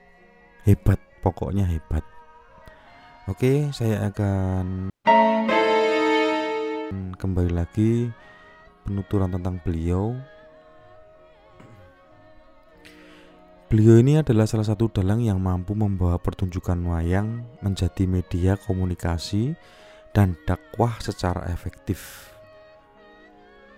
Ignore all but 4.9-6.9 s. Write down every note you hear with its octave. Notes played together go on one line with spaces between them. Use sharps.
A3 C#4 E5 A#5
D#4 E4 A4 C5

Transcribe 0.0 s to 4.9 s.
Hebat pokoknya hebat. Oke, saya akan